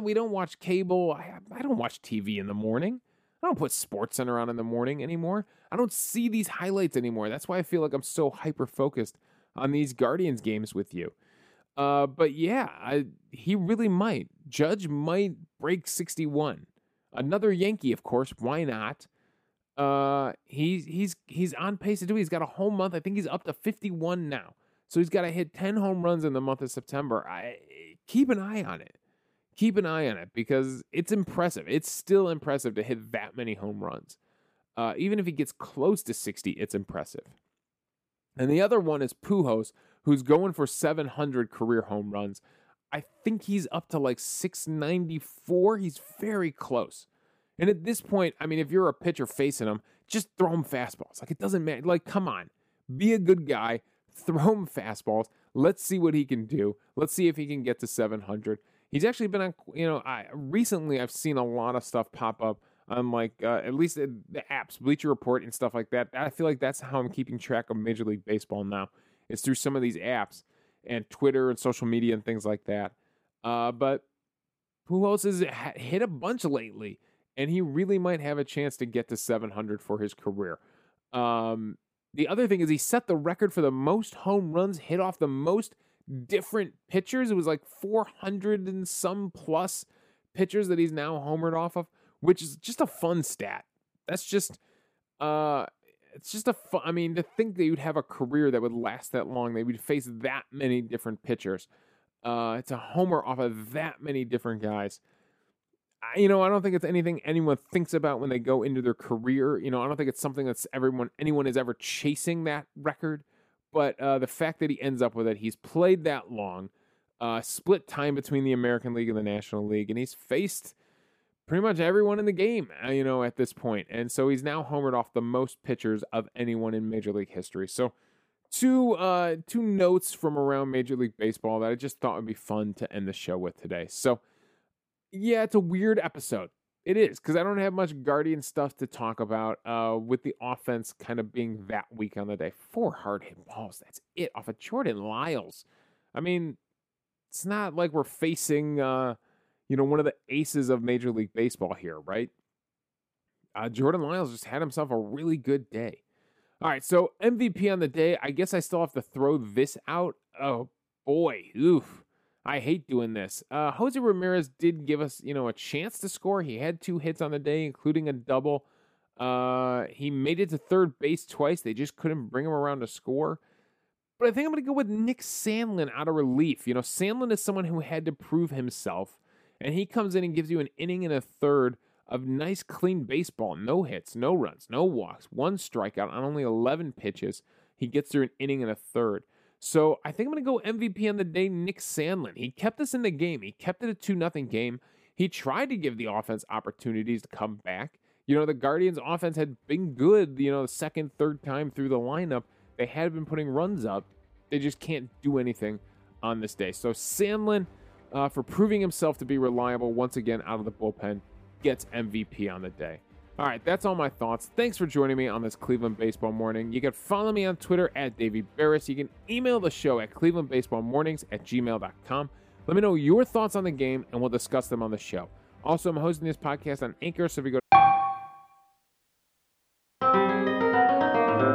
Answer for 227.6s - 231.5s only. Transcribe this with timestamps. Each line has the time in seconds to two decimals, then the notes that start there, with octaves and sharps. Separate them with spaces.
227.72 G5 C#6
230.01 C4
230.14 G3
230.29 G#4
230.47 D#5
230.61 A#4
230.73 B3
230.89 C#4
231.01 D#4
231.14 A#3
231.28 A2
231.39 C3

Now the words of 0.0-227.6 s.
we don't watch cable, I I don't watch TV in the morning. I don't put Sports Center on in the morning anymore. I don't see these highlights anymore. That's why I feel like I'm so hyper focused on these Guardians games with you. Uh, but yeah, I, he really might. Judge might break 61. Another Yankee, of course. Why not? Uh, he's he's he's on pace to do. It. He's got a home month. I think he's up to 51 now. So he's got to hit 10 home runs in the month of September. I keep an eye on it. Keep an eye on it because it's impressive. It's still impressive to hit that many home runs. Uh, even if he gets close to 60, it's impressive. And the other one is Pujols, who's going for 700 career home runs. I think he's up to like 694. He's very close. And at this point, I mean, if you're a pitcher facing him, just throw him fastballs. Like, it doesn't matter. Like, come on. Be a good guy. Throw him fastballs. Let's see what he can do. Let's see if he can get to 700. He's actually been on, you know, I recently I've seen a lot of stuff pop up on like uh, at least the apps, Bleacher Report and stuff like that. I feel like that's how I'm keeping track of Major League Baseball now. It's through some of these apps and Twitter and social media and things like that. Uh, but Pujols has hit a bunch lately, and he really might have a chance to get to 700 for his career. Um, the other thing is he set the record for the most home runs hit off the most different pitchers. It was like 400 and some plus pitchers that he's now homered off of, which is just a fun stat. That's just uh it's just a fun I mean to think that you'd have a career that would last that long, they would face that many different pitchers. Uh it's a homer off of that many different guys. I, you know, I don't think it's anything anyone thinks about when they go into their career. You know, I don't think it's something that's everyone anyone is ever chasing that record. But uh, the fact that he ends up with it, he's played that long, uh, split time between the American League and the National League, and he's faced pretty much everyone in the game, uh, you know, at this point. And so he's now homered off the most pitchers of anyone in Major League history. So two uh, two notes from around Major League Baseball that I just thought would be fun to end the show with today. So yeah, it's a weird episode. It is because I don't have much Guardian stuff to talk about. Uh, with the offense kind of being that weak on the day, four hard hit balls. That's it off of Jordan Lyles. I mean, it's not like we're facing, uh, you know, one of the aces of Major League Baseball here, right? Uh, Jordan Lyles just had himself a really good day. All right, so MVP on the day. I guess I still have to throw this out. Oh boy, oof. I hate doing this. Uh, Jose Ramirez did give us, you know, a chance to score. He had two hits on the day, including a double. Uh, he made it to third base twice. They just couldn't bring him around to score. But I think I'm going to go with Nick Sandlin out of relief. You know, Sandlin is someone who had to prove himself, and he comes in and gives you an inning and a third of nice, clean baseball. No hits, no runs, no walks, one strikeout on only 11 pitches. He gets through an inning and a third. So I think I'm going to go MVP on the day, Nick Sandlin. He kept us in the game. He kept it a 2 0 game. He tried to give the offense opportunities to come back. You know, the Guardians' offense had been good, you know, the second, third time through the lineup. They had been putting runs up. They just can't do anything on this day. So Sandlin, uh, for proving himself to be reliable once again out of the bullpen, gets MVP on the day. All right, that's all my thoughts. Thanks for joining me on this Cleveland Baseball Morning. You can follow me on Twitter at Davey Berris. You can email the show at clevelandbaseballmornings at gmail.com. Let me know your thoughts on the game, and we'll discuss them on the show. Also, I'm hosting this podcast on Anchor, so if you go